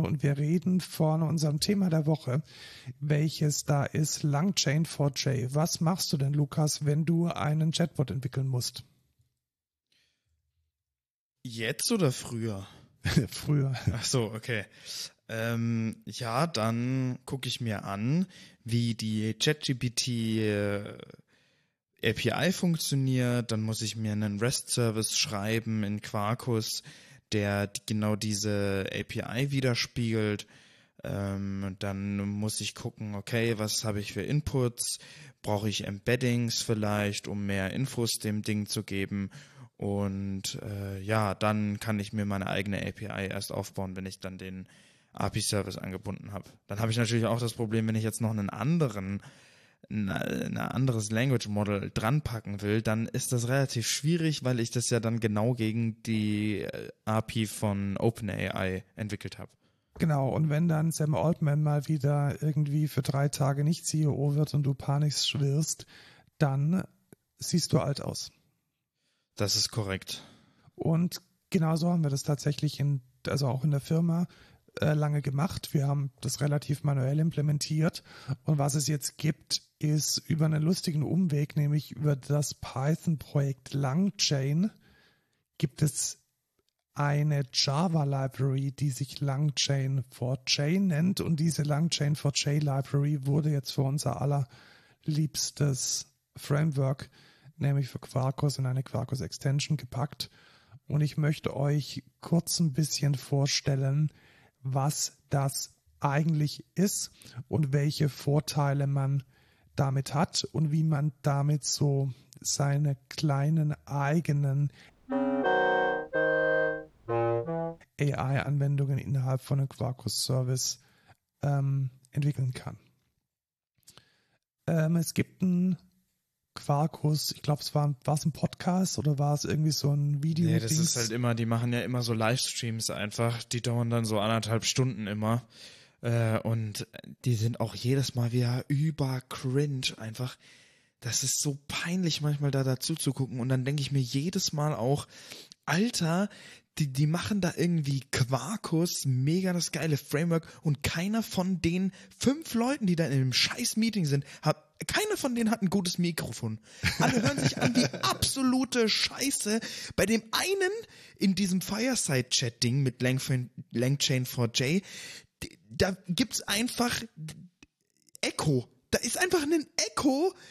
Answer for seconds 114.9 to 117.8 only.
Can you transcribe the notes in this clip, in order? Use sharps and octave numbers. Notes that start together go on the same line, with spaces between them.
C#3 C4
D#3 F#3 B3 F#4 C5
D#3 C5
A#2
E3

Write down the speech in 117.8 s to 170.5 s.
AI-Anwendungen innerhalb von einem Quarkus-Service ähm, entwickeln kann. Ähm, es gibt einen Quarkus, ich glaube, es war, war es ein Podcast oder war es irgendwie so ein Video? Nee, das ist halt immer, die machen ja immer so Livestreams einfach, die dauern dann so anderthalb Stunden immer. Äh, und die sind auch jedes Mal wieder über cringe einfach. Das ist so peinlich manchmal da dazu zu gucken und dann denke ich mir jedes Mal auch, Alter, die, die machen da irgendwie Quarkus, mega das geile Framework und keiner von den fünf Leuten, die da in einem scheiß Meeting sind, hat, keiner von denen hat ein gutes Mikrofon. Alle hören sich an wie absolute Scheiße. Bei dem einen in diesem Fireside-Chat-Ding mit Langchain, Langchain4j, da gibt's einfach Echo. Da ist einfach ein Echo